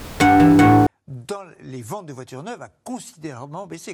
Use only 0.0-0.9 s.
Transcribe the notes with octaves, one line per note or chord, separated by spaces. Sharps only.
G2 F#5
E3
A2 F#5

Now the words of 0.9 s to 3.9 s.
dans les ventes de voitures neuves a considérablement baissé.